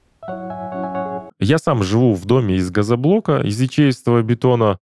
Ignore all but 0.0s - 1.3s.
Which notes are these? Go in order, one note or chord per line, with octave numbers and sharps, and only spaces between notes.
E5
F#3 E4 C#5 F#5
E5 G#5
F#3 C#4 E4 C#5 F#5
E5 G#5
C#5 F#5
G#4